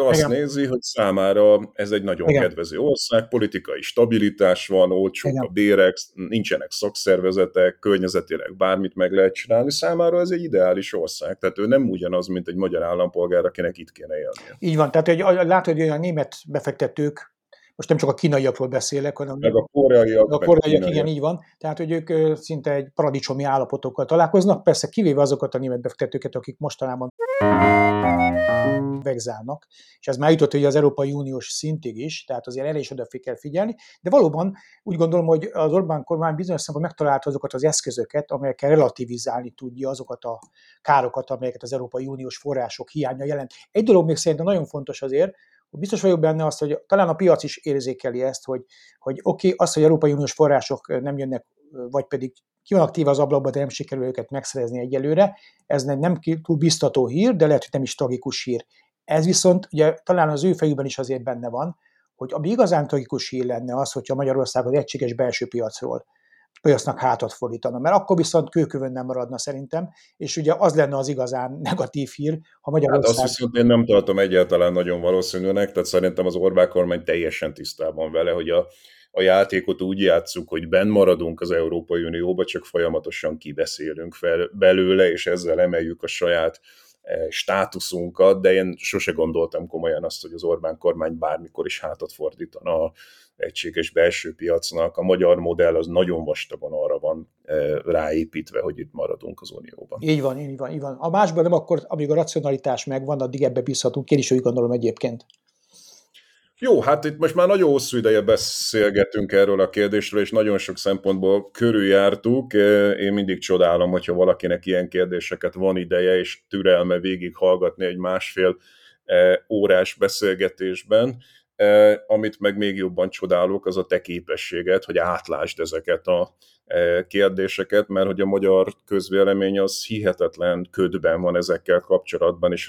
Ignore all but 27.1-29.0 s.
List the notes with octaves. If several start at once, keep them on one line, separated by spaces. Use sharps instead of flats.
A#4
C5
C#5
G#2 D#5
F#2
G#2 F5
F2 F#5
F5
F#5
D#5
A#2
C#3